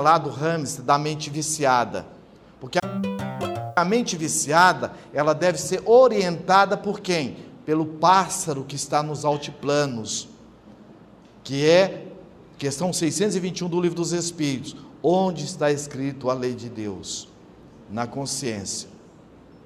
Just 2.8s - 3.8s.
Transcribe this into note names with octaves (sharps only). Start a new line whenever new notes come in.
B2 G3
B4
C3 G3
F4 C5 E5
A#2